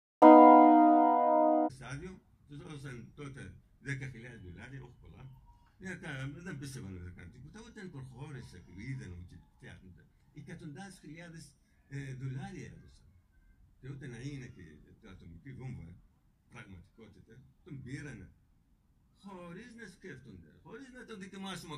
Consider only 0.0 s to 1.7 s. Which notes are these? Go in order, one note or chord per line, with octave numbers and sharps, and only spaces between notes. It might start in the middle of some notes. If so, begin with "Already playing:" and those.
B3 D#4 F5